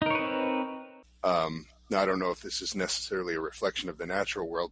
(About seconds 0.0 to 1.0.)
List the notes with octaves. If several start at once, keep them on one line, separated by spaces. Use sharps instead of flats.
C4 D#4 A#4 B4 C#5